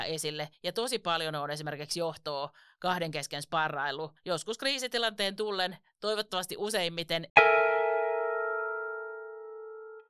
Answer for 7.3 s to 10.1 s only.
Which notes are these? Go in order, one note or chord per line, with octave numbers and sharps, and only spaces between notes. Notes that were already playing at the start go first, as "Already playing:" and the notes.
A4 A#4 E5 G#5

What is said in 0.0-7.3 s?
esille. Ja tosi paljon on esimerkiksi johtoa kahden kesken sparrailu. Joskus kriisitilanteen tullen, toivottavasti useimmiten